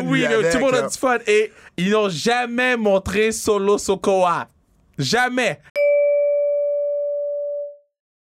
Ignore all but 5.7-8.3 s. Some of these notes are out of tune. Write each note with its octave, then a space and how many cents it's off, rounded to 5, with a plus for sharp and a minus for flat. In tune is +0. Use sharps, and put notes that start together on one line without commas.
D5 -25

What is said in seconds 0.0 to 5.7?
ben oui, avec, tout le monde a du fun. Et ils n'ont jamais montré Solo Sokoa. Jamais.